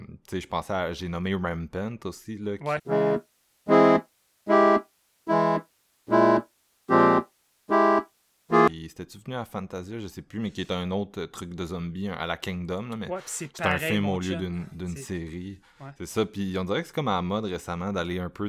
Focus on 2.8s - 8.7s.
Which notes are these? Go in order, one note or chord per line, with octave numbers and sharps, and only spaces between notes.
C#3 E3 G#3
E3 G#3 C4 E4 G#4
G#3 E4 G4
E3 G#3 E4
A#2 G#3 E4
A#2 F3 G#3 C4 G4
G#3 E4 G4
E3 A#3 F4 G#4